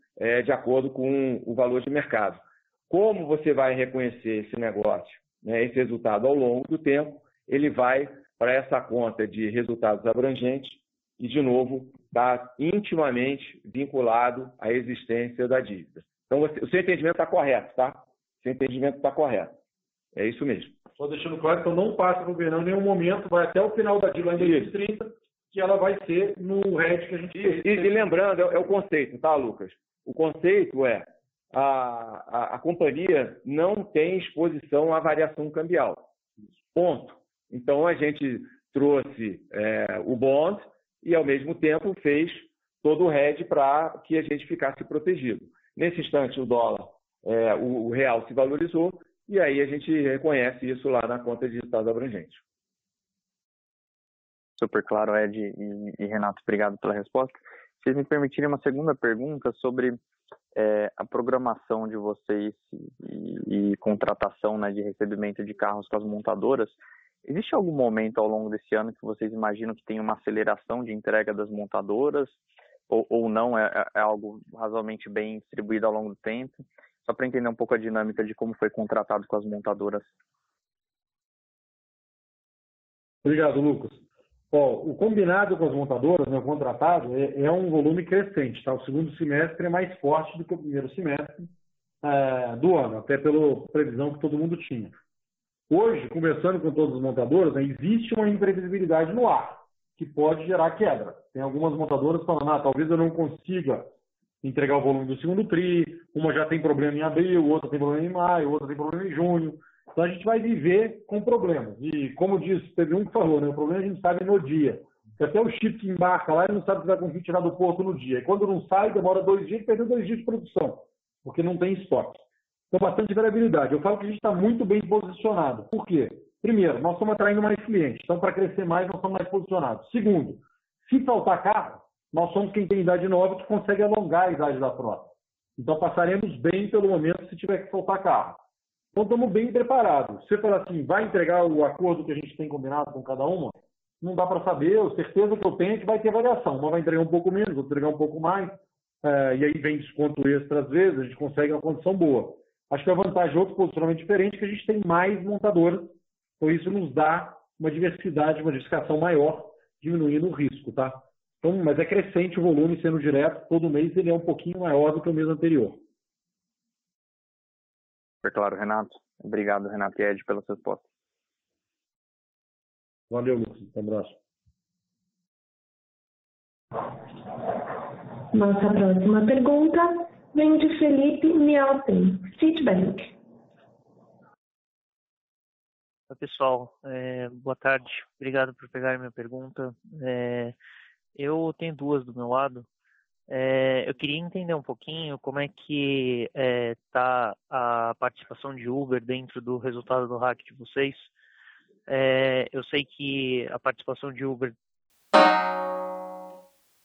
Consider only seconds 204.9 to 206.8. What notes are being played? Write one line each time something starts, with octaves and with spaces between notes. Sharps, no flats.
F#3 C#4 D#4 F#4